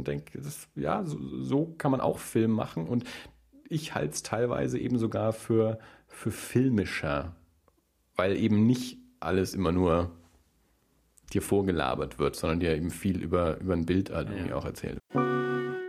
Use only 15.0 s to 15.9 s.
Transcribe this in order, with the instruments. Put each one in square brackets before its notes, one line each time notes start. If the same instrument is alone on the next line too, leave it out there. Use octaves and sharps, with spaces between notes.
[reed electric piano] C#3 B3 D6 [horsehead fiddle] F#4